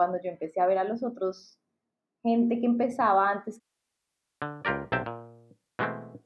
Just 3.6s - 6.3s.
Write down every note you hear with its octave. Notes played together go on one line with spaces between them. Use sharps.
D3
C#2 F4 G4 A#4 D5
B1 C3 C4 E5 G5 A5
A#2
B2 E3 G#3 A3 C4